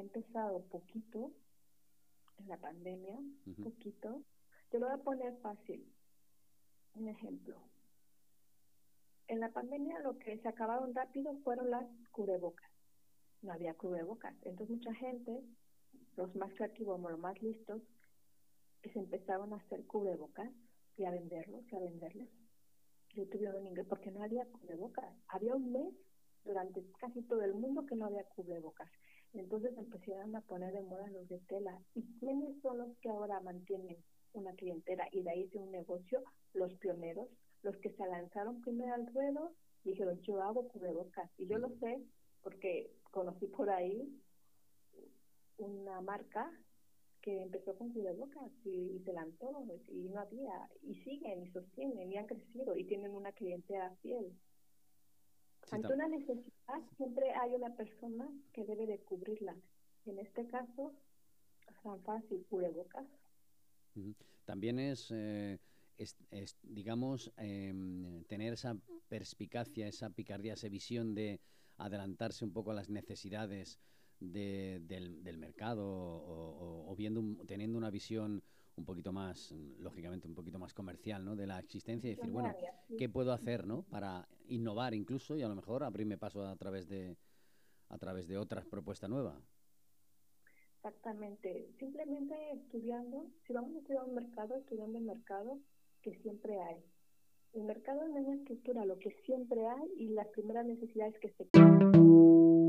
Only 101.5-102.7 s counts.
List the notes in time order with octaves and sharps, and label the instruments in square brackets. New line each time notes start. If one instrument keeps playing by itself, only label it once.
[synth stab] E3 G3 E4
G3
[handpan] E3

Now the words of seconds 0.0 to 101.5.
ha empezado poquito en la pandemia, poquito. Yo lo voy a poner fácil. Un ejemplo. En la pandemia lo que se acabaron rápido fueron las cubrebocas. No había cubrebocas. Entonces mucha gente, los más creativos, los más listos, se empezaron a hacer cubrebocas y a venderlos y a venderlos. Yo tuve un inglés porque no había cubrebocas. Había un mes durante casi todo el mundo que no había cubrebocas. Entonces empezaron a poner de moda los de tela. ¿Y quiénes son los que ahora mantienen una clientela y de ahí de un negocio? Los pioneros, los que se lanzaron primero al ruedo dijeron, yo hago cubrebocas. Y yo lo sé porque conocí por ahí una marca que empezó con cubrebocas y, y se lanzó y no había y siguen y sostienen y han crecido y tienen una clientela fiel. Ante una necesidad siempre hay una persona que debe de cubrirla. En este caso, es tan fácil, cubrebocas. También es, eh, digamos, em, tener esa perspicacia, esa picardía, esa visión de adelantarse un poco a las necesidades de, del, mercado o, viendo teniendo una visión un poquito más, lógicamente, un poquito más comercial, ¿no? De la existencia y decir, bueno, ¿qué puedo hacer, ¿no? Para innovar incluso y a lo mejor abrirme paso a través de, a través de otras propuestas nuevas. Exactamente. Simplemente estudiando, si vamos a estudiar un mercado, estudiando el mercado que siempre hay. El mercado es una estructura, lo que siempre hay y las primeras necesidades que se